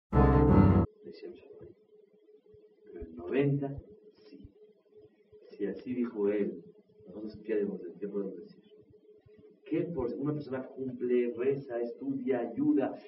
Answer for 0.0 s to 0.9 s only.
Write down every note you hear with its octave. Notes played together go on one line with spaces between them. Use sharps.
C2 D3 G#3
E2 G2 F#3